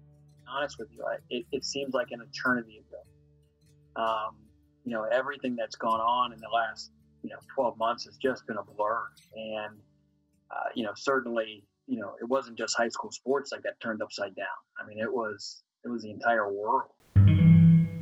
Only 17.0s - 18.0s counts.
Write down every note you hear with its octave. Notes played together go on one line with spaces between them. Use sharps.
G2
D#3
E3